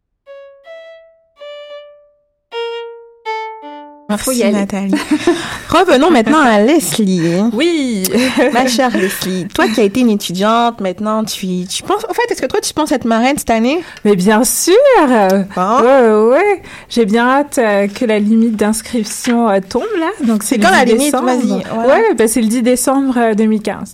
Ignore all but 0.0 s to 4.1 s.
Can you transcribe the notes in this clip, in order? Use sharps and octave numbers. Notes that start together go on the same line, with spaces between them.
C#5
E5
D5
A#4
A4
D4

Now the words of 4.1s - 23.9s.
Merci, Nathalie. Revenons maintenant à Leslie. Oui. Ma chère Leslie, toi qui as été une étudiante, maintenant, tu, tu penses, en fait, est-ce que toi, tu penses être marraine cette année? Mais bien sûr. Bon. Ouais, ouais. J'ai bien hâte euh, que la limite d'inscription euh, tombe, là. Donc, c'est quand la limite? Vas-y. Ouais, ben, c'est le 10 décembre décembre 2015.